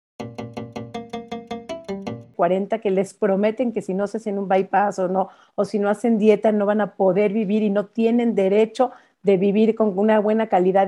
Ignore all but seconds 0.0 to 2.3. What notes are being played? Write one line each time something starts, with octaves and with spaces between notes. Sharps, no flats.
A#2
A#2
A#2
A#2
A#3
A#3
A#3
A#3
E4
G3
A#2